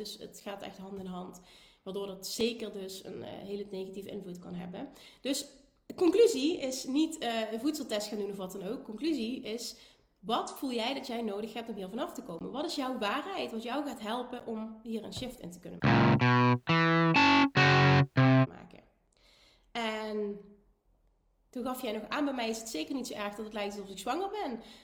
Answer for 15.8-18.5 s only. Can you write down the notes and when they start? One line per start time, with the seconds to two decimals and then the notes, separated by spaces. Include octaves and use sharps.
15.84 C#2 A#2
16.21 B2
16.69 E3
17.16 C#4 A5
17.57 C#3 F#4
18.17 C3